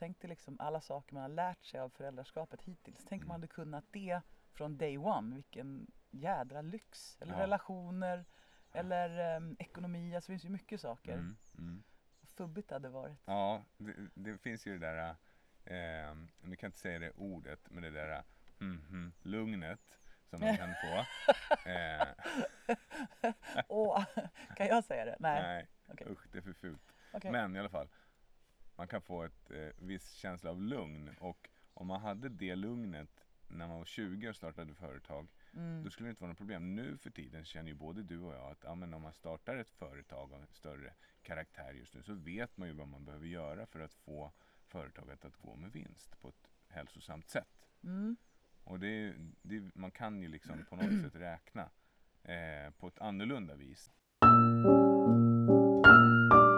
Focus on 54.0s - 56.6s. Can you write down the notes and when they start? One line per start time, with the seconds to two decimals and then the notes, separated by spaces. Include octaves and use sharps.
54.22 A#2 E6
54.64 G3 C#4
55.06 A#2
55.48 G3 C#4
55.84 F6
55.89 A#2 E6
56.31 G3 D4 D6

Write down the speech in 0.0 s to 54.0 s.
Tänk dig liksom alla saker man har lärt sig av föräldraskapet hittills. Tänk om man Mm. hade kunnat det från day one. Vilken jädra lyx. Eller Ja. relationer. Eller ehm, ekonomi. Alltså det finns ju mycket saker. Mm. Mm. Fubbigt hade varit. Ja, det, det finns ju det där, eh, nu kan jag inte säga det ordet, men det där mm, mm, lugnet som man kan få. Eh, Åh, kan jag säga det? Nej. nej, Okej. usch det är för fult. Okej. Men i alla fall, man kan få ett eh, viss känsla av lugn och om man hade det lugnet när man var 20 och startade företag, Mm. då skulle det inte vara något problem. Nu för tiden känner ju både du och jag att ja, men om man startar ett företag av större karaktär just nu så vet man ju vad man behöver göra för att få företaget att gå med vinst på ett hälsosamt sätt. Mm. Och det, är- det, man kan ju liksom på något sätt räkna eh, på ett annorlunda vis.